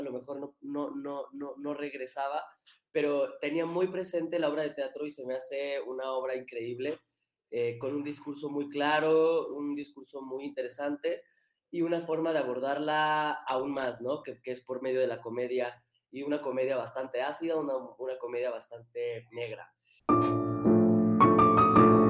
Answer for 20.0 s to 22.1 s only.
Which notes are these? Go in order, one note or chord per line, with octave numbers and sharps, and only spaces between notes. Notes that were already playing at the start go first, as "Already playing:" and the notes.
A#1 A2 F3 A3 D6
A#1 A2 F3 A3
A#1 A2 F3 A3 C#6
D6
D#6
A#1 A2 F3 A3 D6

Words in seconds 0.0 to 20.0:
lo mejor no, no, no, no, no regresaba, pero tenía muy presente la obra de teatro y se me hace una obra increíble, eh, con un discurso muy claro, un discurso muy interesante y una forma de abordarla aún más, ¿no? Que, que es por medio de la comedia y una comedia bastante ácida, una, una comedia bastante negra.